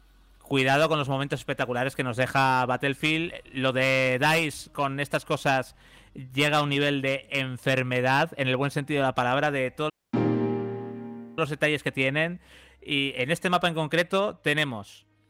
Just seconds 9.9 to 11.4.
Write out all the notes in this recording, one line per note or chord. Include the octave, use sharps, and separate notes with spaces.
A#2 D#3 G3 A#3 C4